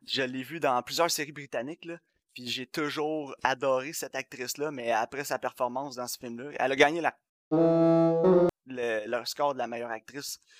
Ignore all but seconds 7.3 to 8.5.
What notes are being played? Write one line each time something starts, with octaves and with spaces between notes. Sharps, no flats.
D#3
E3
F#3
F3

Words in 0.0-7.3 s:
Je l'ai vu dans plusieurs séries britanniques, là. Puis j'ai toujours adoré cette actrice-là, mais après sa performance dans ce film-là, elle a gagné la,